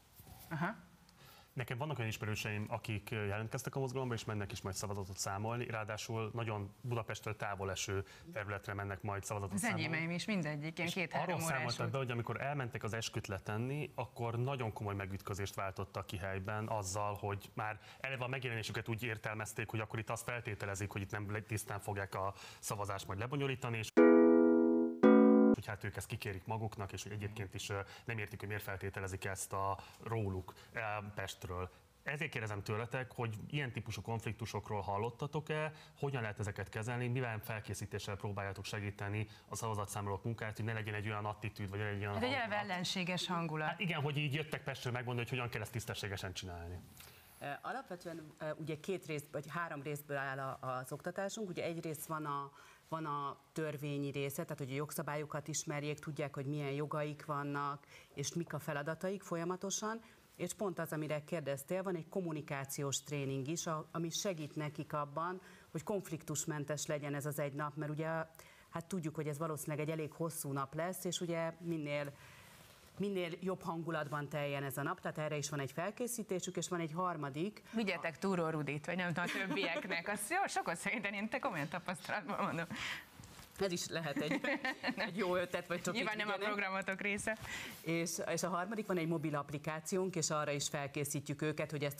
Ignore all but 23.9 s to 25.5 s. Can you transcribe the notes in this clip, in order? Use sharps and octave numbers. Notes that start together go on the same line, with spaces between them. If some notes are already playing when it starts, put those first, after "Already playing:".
B3 E4 G#4 B4
A3 C#4 F#4 B4